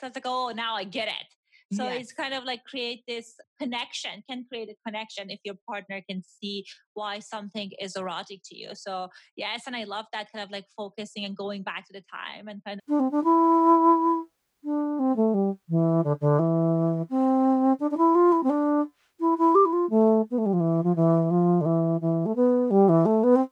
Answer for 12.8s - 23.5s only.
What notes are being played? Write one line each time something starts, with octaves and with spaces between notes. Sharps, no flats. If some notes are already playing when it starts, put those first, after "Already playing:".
D4
C4
D4
E4
D4
C4
A3
G3
E3
D3
D3
E3
C4
D4
D4
E4
F4
E4
C4
D4
E4
E4
G4
E4
F4
A3
B3
A3
G3
F3
E3
F3
E3
F3
D3
E3
E3
A3
B3
G3
E3
A3
B3
C4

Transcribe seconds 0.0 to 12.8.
I was like, oh, now I get it. So Yes. it's kind of like create this connection, can create a connection if your partner can see why something is erotic to you. So yes, and I love that kind of like focusing and going back to the time and kind